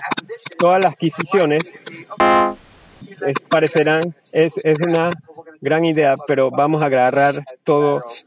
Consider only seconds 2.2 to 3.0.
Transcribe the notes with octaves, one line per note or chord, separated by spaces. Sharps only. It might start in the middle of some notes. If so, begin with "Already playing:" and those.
Already playing: G#3 C4 F4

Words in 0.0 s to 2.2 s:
todas las adquisiciones